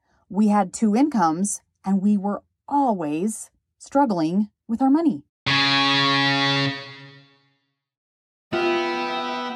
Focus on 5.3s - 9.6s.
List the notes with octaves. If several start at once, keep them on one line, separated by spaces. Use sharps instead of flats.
C#3 G#4
B3 F4 E5 G5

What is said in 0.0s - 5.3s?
we had two incomes and we were always struggling with our money.